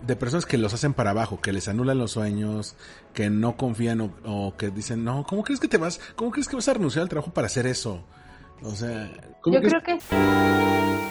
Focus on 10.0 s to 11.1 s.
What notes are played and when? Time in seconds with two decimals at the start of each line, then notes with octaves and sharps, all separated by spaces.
10.12 G2 E4 F#4 A4 A#4 G5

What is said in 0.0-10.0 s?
de personas que los hacen para abajo, que les anulan los sueños, que no confían o, o, que dicen, no, ¿cómo crees que te vas? ¿Cómo crees que vas a renunciar al trabajo para hacer eso? O sea, yo creo que